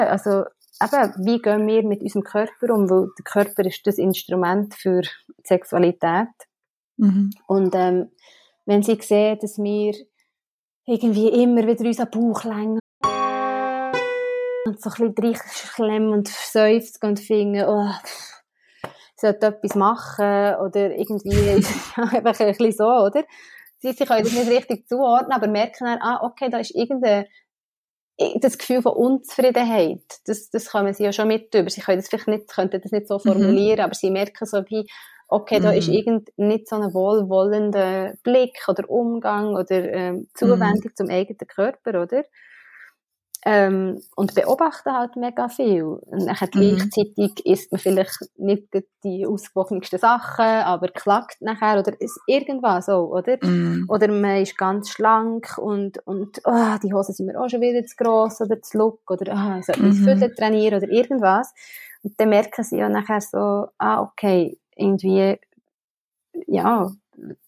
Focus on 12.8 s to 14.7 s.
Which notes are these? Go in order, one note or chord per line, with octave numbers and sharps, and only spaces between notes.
G#3 C4 C#6
B4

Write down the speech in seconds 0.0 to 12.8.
also eben, wie gehen wir mit unserem Körper um? Weil der Körper ist das Instrument für die Sexualität. Mhm. Und ähm, wenn sie sehen, dass wir irgendwie immer wieder unseren Bauch längen